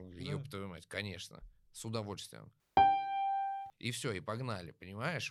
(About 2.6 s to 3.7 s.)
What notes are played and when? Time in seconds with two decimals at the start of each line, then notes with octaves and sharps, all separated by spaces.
2.77 G5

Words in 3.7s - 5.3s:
И все, и погнали, понимаешь?